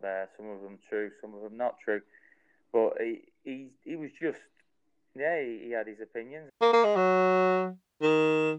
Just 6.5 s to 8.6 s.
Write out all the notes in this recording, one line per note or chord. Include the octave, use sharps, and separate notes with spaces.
A#3
A#3
G#3
F#3
D#3